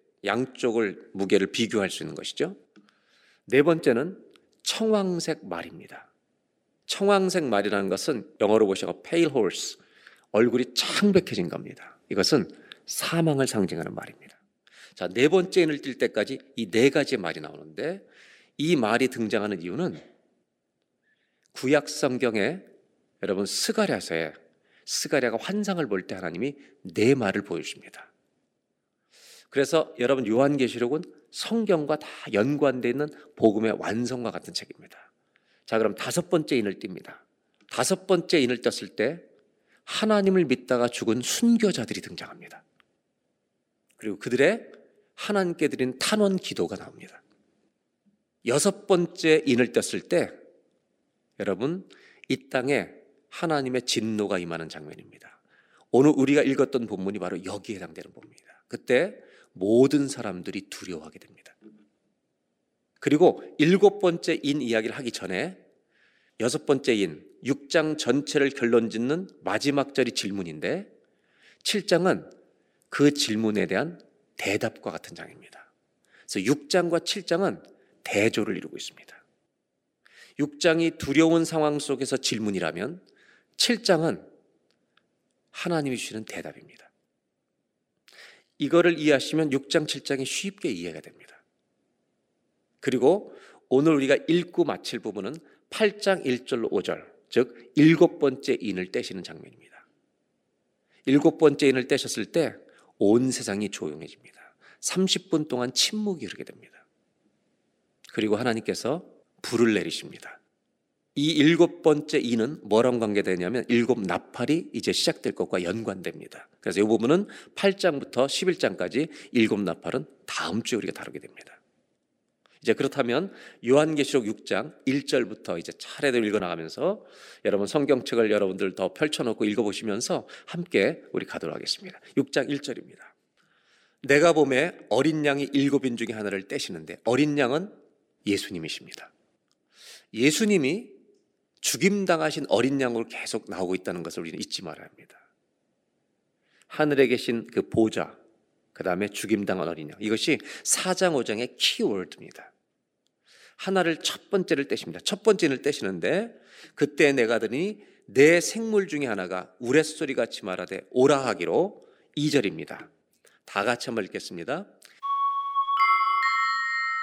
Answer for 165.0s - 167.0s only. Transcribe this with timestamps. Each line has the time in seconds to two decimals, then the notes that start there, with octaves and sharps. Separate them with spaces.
165.03 C#6
165.77 E6 C7
166.23 A#6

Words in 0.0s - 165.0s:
양쪽을 무게를 비교할 수 있는 것이죠. 네 번째는 청황색 말입니다. 청황색 말이라는 것은 영어로 보시면 pale horse, 얼굴이 창백해진 겁니다. 이것은 사망을 상징하는 말입니다. 자, 네 번째 인을 띌 때까지 이 네 가지의 말이 나오는데 이 말이 등장하는 이유는 구약 성경에 여러분 스가랴서에 스가랴가 환상을 볼 때 하나님이 네 말을 보여줍니다. 그래서 여러분 요한계시록은 성경과 다 연관되어 있는 복음의 완성과 같은 책입니다. 자, 그럼 다섯 번째 인을 띱니다. 다섯 번째 인을 떴을 때 하나님을 믿다가 죽은 순교자들이 등장합니다. 그리고 그들의 하나님께 드린 탄원 기도가 나옵니다. 여섯 번째 인을 떴을 때 여러분 이 땅에 하나님의 진노가 임하는 장면입니다. 오늘 우리가 읽었던 본문이 바로 여기에 해당되는 본문입니다. 그때 모든 사람들이 두려워하게 됩니다. 그리고 일곱 번째 인 이야기를 하기 전에 여섯 번째 인 6장 전체를 결론 짓는 마지막 절이 질문인데 7장은 그 질문에 대한 대답과 같은 장입니다. 그래서 6장과 7장은 대조를 이루고 있습니다. 6장이 두려운 상황 속에서 질문이라면 7장은 하나님이 주시는 대답입니다. 이거를 이해하시면 6장, 7장이 쉽게 이해가 됩니다. 그리고 오늘 우리가 읽고 마칠 부분은 8장 1절로 5절, 즉, 일곱 번째 인을 떼시는 장면입니다. 일곱 번째 인을 떼셨을 때 온 세상이 조용해집니다. 30분 동안 침묵이 흐르게 됩니다. 그리고 하나님께서 불을 내리십니다. 이 일곱 번째 이는 뭐랑 관계되냐면 일곱 나팔이 이제 시작될 것과 연관됩니다. 그래서 이 부분은 8장부터 11장까지 일곱 나팔은 다음 주에 우리가 다루게 됩니다. 이제 그렇다면 요한계시록 6장 1절부터 이제 차례대로 읽어 나가면서 여러분 성경책을 여러분들 더 펼쳐놓고 읽어보시면서 함께 우리 가도록 하겠습니다. 6장 1절입니다. 내가 봄에 어린 양이 일곱인 중에 하나를 떼시는데 어린 양은 예수님이십니다. 예수님이 죽임당하신 어린 양으로 계속 나오고 있다는 것을 우리는 잊지 말아야 합니다. 하늘에 계신 그 보좌, 그 다음에 죽임당한 어린 양. 이것이 4장, 5장의 키워드입니다. 하나를 첫 번째를 떼십니다. 첫 번째를 떼시는데 그때 내가 드니 내 생물 중에 하나가 우레소리 같이 말하되 오라 하기로 2절입니다. 다 같이 한번 읽겠습니다.